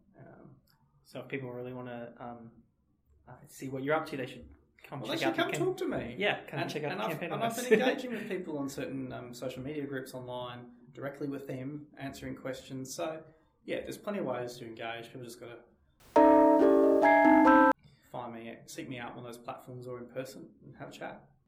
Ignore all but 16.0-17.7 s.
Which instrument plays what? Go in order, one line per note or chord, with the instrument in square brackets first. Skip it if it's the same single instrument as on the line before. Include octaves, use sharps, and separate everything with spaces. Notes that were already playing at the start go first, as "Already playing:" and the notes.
[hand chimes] C#4 D#4 A4 D5 E5 A#5
C#4 E4 G4 A4 D5
D#5
D4 E5 G#5 A#5 G#6 C7
C4 D#4 A5
C#4 C5 A5 B5 E6 G6